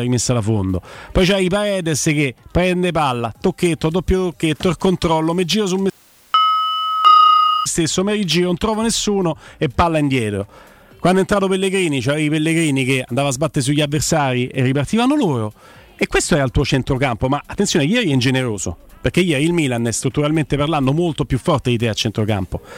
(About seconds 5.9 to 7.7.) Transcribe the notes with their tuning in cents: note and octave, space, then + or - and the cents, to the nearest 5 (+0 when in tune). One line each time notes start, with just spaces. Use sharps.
D#6 +45
D#6 +5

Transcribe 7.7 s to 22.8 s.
stesso, mi rigiro, non trovo nessuno e palla indietro. Quando è entrato Pellegrini, c'avevi Pellegrini che andava a sbattere sugli avversari e ripartivano loro e questo era il tuo centrocampo, ma attenzione, ieri è ingeneroso. Perché ieri il Milan è strutturalmente parlando molto più forte di te a centrocampo.